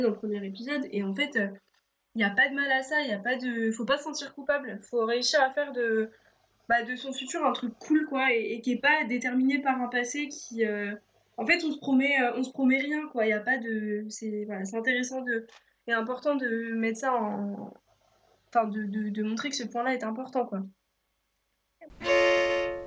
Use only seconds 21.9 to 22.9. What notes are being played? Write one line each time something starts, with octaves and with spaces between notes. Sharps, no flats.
F4 A4 C#5 D#5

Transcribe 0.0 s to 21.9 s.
dans le premier épisode. Et en fait, il n'y a pas de mal à ça, il y a pas de faut pas se sentir coupable, faut réussir à faire de bah, de son futur un truc cool quoi et, qui est pas déterminé par un passé qui en fait, on se promet on se promet rien quoi, il y a pas de c'est voilà, intéressant de et important de mettre ça en enfin de, de, de montrer que ce point-là est important quoi.